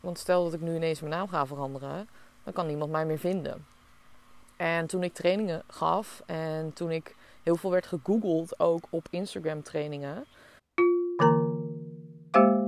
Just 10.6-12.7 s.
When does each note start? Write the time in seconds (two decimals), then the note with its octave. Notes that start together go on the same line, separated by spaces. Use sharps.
10.78 F4
11.19 D3 E3 A#3 A#4 A#5
12.34 G#3 A#3 G4 C5 F5 D6